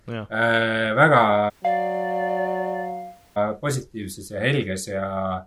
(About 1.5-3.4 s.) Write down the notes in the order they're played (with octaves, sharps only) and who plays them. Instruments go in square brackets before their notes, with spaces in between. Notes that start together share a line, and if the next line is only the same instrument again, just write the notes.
[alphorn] F#3 [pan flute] D5 [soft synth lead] F5